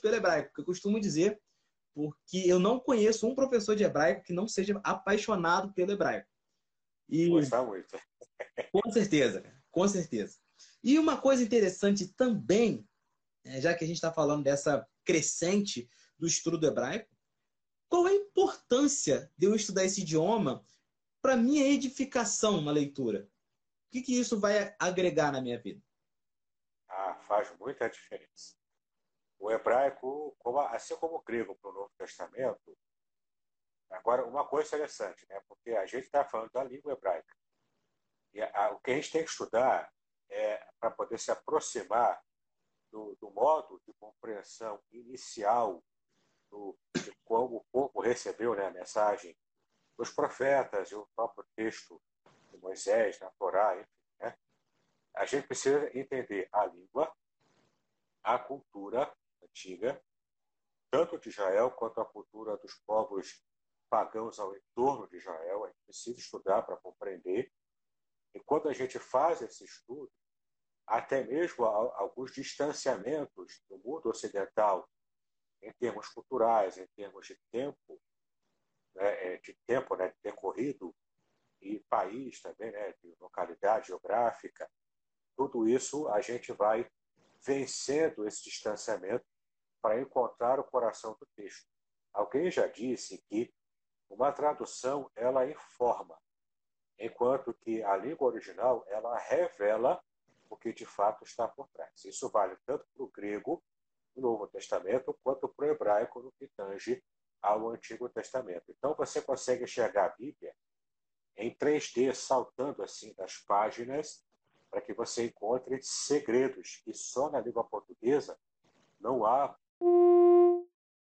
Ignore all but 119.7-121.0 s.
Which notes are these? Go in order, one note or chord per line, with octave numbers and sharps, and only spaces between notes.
F4